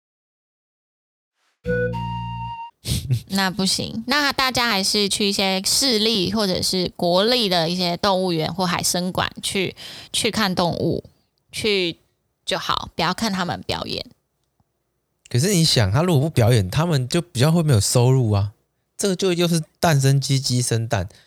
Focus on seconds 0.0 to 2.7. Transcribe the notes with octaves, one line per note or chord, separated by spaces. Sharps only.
A#1 F3 B4
A#5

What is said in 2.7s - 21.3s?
那不行，那大家还是去一些市立或者是国立的一些动物园或海参馆去去看动物去就好，不要看他们表演。可是你想，他如果不表演，他们就比较会没有收入啊。这个就又是蛋生鸡，鸡生蛋，